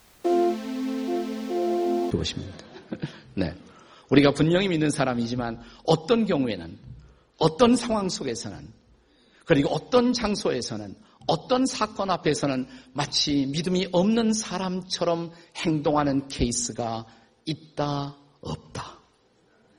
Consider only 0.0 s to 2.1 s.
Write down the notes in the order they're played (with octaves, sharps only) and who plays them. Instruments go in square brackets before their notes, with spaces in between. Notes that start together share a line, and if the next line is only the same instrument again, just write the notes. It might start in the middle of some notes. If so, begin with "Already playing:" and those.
[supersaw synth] A3 C4 [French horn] F4
[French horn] F4
F4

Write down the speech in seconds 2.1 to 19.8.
보십니다. 네. 우리가 분명히 믿는 사람이지만 어떤 경우에는 어떤 상황 속에서는 그리고 어떤 장소에서는 어떤 사건 앞에서는 마치 믿음이 없는 사람처럼 행동하는 케이스가 있다, 없다.